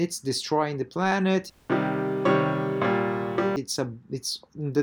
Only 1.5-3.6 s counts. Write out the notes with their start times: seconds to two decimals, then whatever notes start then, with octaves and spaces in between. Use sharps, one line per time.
1.70 C3 D#3 G3
2.25 C3 D#3 G3 C#5
2.81 A#2 G3
3.38 G3